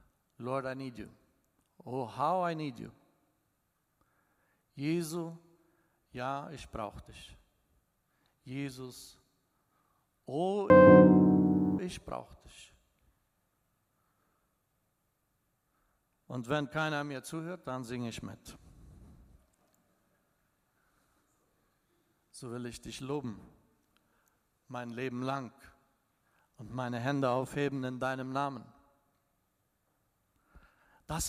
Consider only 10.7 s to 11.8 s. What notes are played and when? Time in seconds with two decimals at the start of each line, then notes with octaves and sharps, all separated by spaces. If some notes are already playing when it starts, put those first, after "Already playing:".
Already playing: F#2 D3 F#3 B3 D#4 C5
10.86 F#2 D3 F#3 B3 D#4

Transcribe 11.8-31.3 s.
ich brauche dich. Und wenn keiner mir zuhört, dann singe ich mit. So will ich dich loben, mein Leben lang, und meine Hände aufheben in deinem Namen. Das